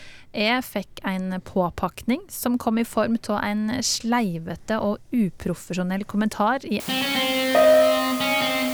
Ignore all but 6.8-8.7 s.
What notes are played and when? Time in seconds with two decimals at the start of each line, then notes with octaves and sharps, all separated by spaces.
6.89 C4
7.02 C#4
7.15 C4
7.55 D#5
8.20 C#4
8.41 C4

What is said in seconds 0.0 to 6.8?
Jeg fikk en påpakning som kom i form av en sleivete og uprofesjonell kommentar i